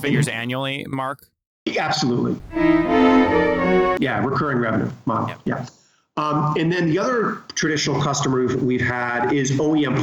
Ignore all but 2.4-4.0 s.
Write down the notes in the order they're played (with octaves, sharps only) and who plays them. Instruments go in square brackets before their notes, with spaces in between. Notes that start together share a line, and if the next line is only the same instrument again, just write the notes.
[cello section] E3 D#4 E4
C4 D#4 F4 A4 B4
F2 A4 A#4 D5
F#3 F#4 C#5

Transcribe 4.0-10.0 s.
Yeah. Recurring revenue model. Yep. Yeah. Um, and then the other traditional customer we've had is OEM